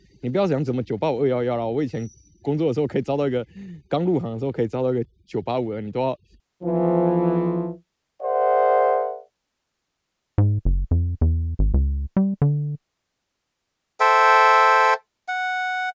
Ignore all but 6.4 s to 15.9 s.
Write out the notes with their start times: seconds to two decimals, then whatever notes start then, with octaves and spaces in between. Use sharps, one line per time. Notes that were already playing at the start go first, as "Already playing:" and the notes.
6.63 B1 E3 F3
8.22 G#4 A#4 C5 D5 E5 F#5
10.38 G#2
10.65 F#1
10.91 F2
11.21 E2
11.59 G#1
11.74 C#2
12.17 G3
12.42 D3
14.00 A4 C5 E5 G5
15.28 F#5